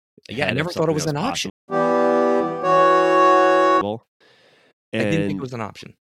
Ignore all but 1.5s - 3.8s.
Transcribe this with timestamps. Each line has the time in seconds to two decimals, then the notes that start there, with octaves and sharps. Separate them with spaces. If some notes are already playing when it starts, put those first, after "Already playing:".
1.71 E3 G3 B3 G4
2.63 E3 F#4 C#5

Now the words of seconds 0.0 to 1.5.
Yeah, I never thought it was that an option.